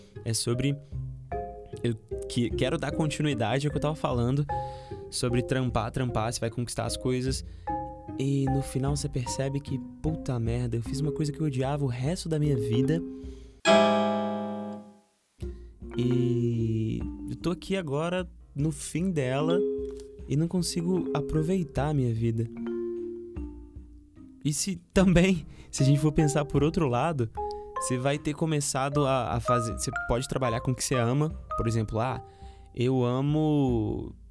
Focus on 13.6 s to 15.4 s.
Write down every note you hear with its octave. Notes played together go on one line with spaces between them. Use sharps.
G#2 G3 E4 G#5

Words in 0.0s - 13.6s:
É sobre. Eu que, quero dar continuidade ao que eu tava falando sobre trampar, trampar, você vai conquistar as coisas. E no final você percebe que, puta merda, eu fiz uma coisa que eu odiava o resto da minha vida.